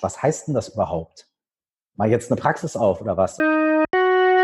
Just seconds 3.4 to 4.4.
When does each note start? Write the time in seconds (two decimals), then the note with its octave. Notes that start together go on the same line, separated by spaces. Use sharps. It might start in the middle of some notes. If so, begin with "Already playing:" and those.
Already playing: D#4
3.93 F#4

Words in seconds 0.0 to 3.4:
Was heißt denn das überhaupt? Mache ich jetzt eine Praxis auf oder was?